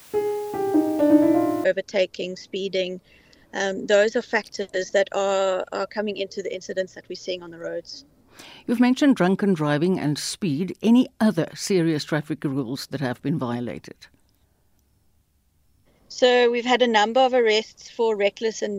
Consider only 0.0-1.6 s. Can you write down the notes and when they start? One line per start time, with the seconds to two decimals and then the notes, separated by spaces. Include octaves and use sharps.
0.14 G#4
0.54 G4
0.74 D#4
0.99 D4
1.10 D#4
1.22 E4
1.34 F4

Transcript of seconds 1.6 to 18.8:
overtaking, speeding. Um, those are factors that are are coming into the incidents that we're seeing on the roads. You've mentioned drunken driving and speed. Any other serious traffic rules that have been violated? So we've had a number of arrests for reckless and